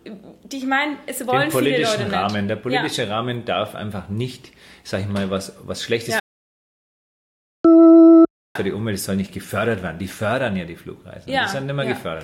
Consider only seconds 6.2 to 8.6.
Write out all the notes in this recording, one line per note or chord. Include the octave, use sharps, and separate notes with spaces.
E4